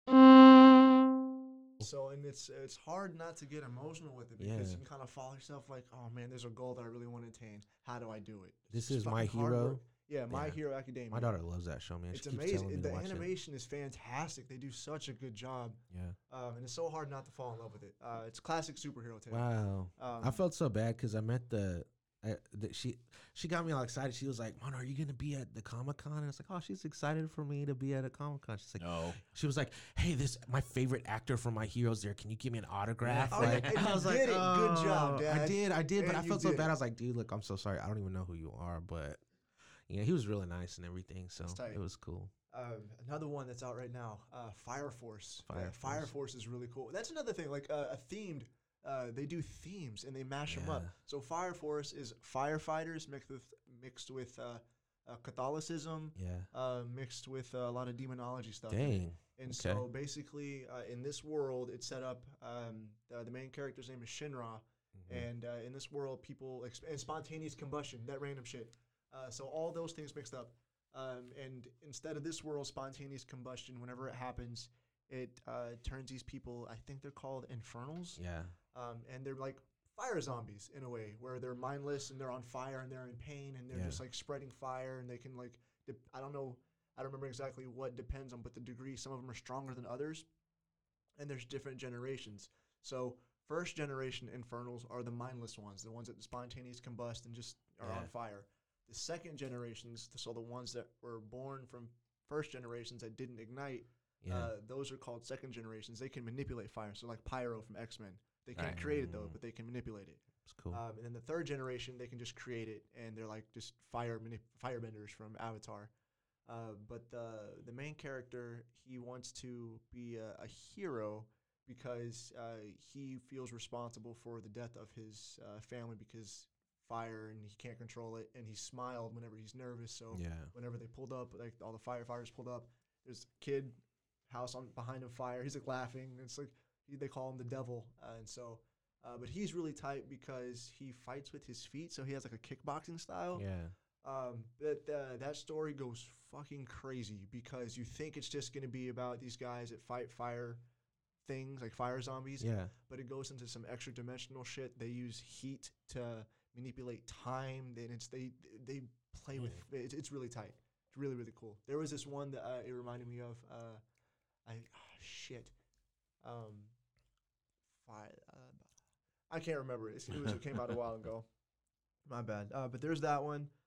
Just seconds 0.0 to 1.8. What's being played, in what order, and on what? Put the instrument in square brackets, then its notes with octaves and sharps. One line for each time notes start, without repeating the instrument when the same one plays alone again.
[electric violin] C4